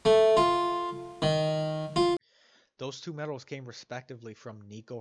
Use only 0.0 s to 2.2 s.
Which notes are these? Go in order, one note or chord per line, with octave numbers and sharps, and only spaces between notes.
A3
F4
D#3
F4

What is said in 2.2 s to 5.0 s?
Those two medals came respectively from Nico